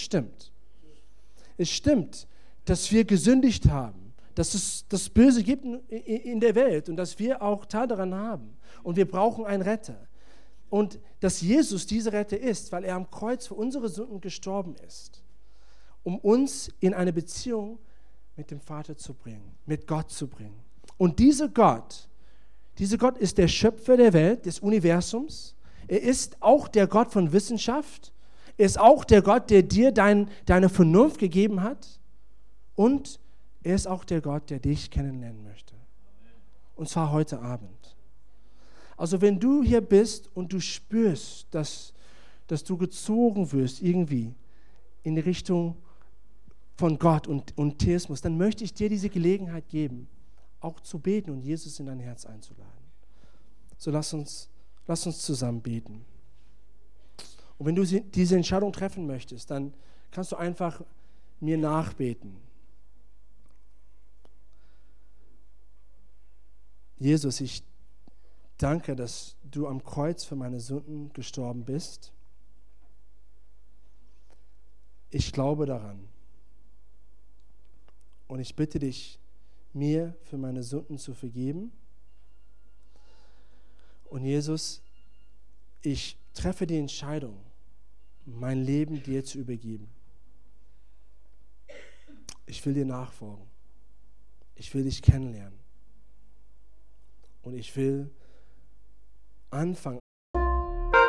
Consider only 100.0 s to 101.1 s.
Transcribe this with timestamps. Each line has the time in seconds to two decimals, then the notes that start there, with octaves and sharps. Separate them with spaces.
100.34 B1 F4
100.67 D1
100.94 A#4 C5